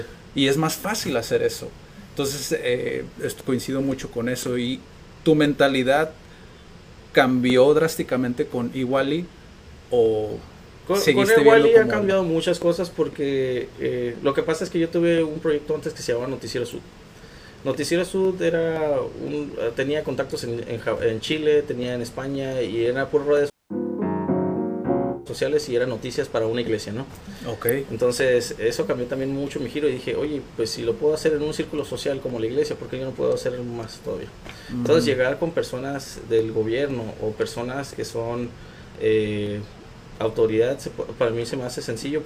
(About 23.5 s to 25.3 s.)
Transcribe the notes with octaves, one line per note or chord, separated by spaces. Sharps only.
G#2 F3 B3
F#2 D#3 G#3
G#1 F#2 C#3 F#3
G#2 F#3 A#3
C#2 B2 F#3 C#4 F4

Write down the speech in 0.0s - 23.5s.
Y es más fácil hacer eso. Entonces, eh, coincido mucho con eso y ¿Tu mentalidad cambió drásticamente con Iwali o con, con Iwali ha cambiado muchas cosas porque eh, lo que pasa es que yo tuve un proyecto antes que se llamaba Noticiero Sud. Noticiero Sud era un, tenía contactos en, en, Chile, tenía en España y era por redes